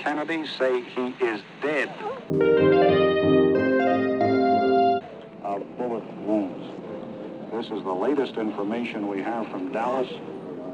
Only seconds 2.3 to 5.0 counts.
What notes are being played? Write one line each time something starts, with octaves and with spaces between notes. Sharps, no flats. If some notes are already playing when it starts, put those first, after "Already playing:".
Already playing: F2 D#3 G3
A#4
F2 D#3 G3 C5
F5
D5
F2 D#3 G3 D#5
F2 D#3 G3
A2 G3 C4 C5
F5
A2 G3 C4 D#5
A2 G3 C4 F5
A2 G3 C4